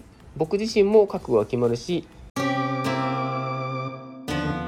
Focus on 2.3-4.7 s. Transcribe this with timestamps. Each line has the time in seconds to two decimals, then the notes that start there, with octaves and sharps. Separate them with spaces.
2.36 C3 C#4 G4 D6
2.84 A#3 C4 E4
4.28 D#2 D3 F3 B3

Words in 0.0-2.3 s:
僕自身も覚悟が決まるし、